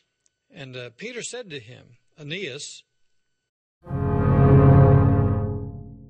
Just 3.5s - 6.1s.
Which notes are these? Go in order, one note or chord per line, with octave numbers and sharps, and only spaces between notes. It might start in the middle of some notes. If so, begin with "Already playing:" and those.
F1 G#2 C#3 F3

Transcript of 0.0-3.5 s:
And uh, Peter said to him, Aeneas,